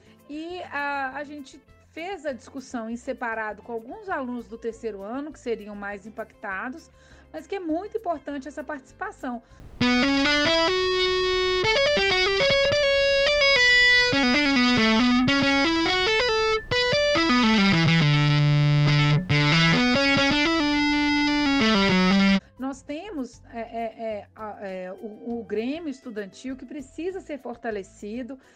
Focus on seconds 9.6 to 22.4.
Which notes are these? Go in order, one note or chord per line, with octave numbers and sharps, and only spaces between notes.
B3
C#4
D4
E4
F#4
A4
C#5
D5
G4
F#4
G4
C#5
C#5
D5
C#5
D5
C#5
B4
C#4
B3
D4
C#4
B3
A3
B3
C#4
C#4
E4
F#4
A4
B4
A4
B4
D5
E4
B3
A3
G3
E3
E3
D3
D3
D3
E3
B3
C#4
C#4
D4
E4
D4
C#4
A3
G3
F#3
G3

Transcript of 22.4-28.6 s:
Nós temos é, é, é, é o, o, Grêmio Estudantil que precisa ser fortalecido